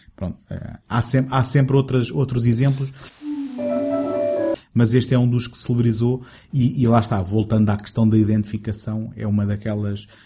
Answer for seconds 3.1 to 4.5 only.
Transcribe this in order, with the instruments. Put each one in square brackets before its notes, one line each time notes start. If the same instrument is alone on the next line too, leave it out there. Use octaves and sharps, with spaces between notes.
[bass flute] D4
C#4
B3
[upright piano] D5
E5
[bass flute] C#4
[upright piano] E5
[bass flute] F#4 [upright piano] E5
[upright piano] D5
[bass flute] E4 [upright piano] C#5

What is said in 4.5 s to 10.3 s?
mas este é um dos que celebrizou e, e lá está, voltando à questão da identificação, é uma daquelas,